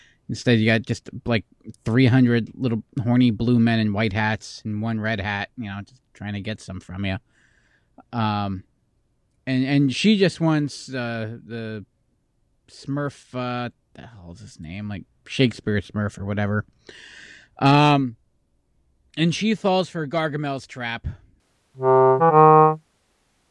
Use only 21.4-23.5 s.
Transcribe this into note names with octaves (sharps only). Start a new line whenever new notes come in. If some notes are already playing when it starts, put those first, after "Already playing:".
C3
E3
D#3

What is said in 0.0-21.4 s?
Instead, you got just like three hundred little horny blue men in white hats and one red hat. You know, just trying to get some from you. Um, and and she just wants uh, the Smurf. Uh, the hell is his name? Like Shakespeare Smurf or whatever. Um, and she falls for Gargamel's trap,